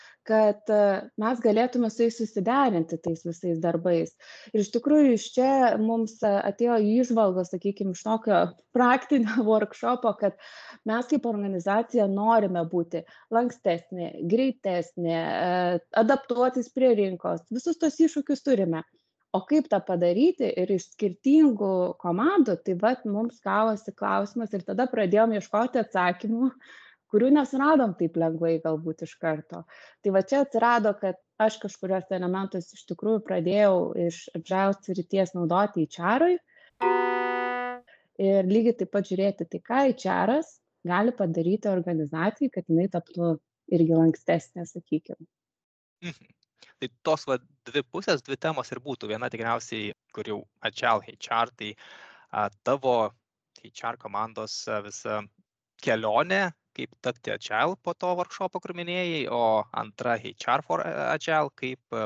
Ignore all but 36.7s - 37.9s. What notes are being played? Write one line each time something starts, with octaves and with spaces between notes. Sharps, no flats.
B3 F#4 G4 A#5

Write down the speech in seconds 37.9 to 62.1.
ir lygiai taip pat žiūrėti, tai ką į čaras gali padaryti organizacijai, kad jinai taptų irgi lankstesnė, sakykime. Mhm. Tai tos va, dvi pusės, dvi temos ir būtų. Viena tikriausiai, kur jau agile HR, tai a, tavo HR komandos a, visa kelionė kaip tapti agile po to workshopo, kur minėjai, o antra HR for agile, kaip